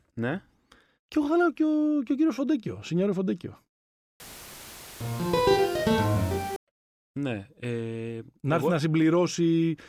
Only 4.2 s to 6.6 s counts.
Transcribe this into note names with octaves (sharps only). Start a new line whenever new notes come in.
A#2
F3
B4
G4
F4
D#5
A3
G#2
F#2
G4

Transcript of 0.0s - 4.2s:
Ναι, Και εγώ θα λέω και ο, και ο κύριος Φοντέκιο, Σινιόρο Φοντέκιο.